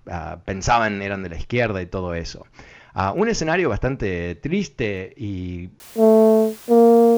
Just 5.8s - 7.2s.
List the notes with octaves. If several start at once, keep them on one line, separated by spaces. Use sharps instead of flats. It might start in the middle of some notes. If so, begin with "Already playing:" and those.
A3
A#3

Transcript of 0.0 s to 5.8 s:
ah, pensaban eran de la izquierda y todo eso. Un escenario bastante triste y,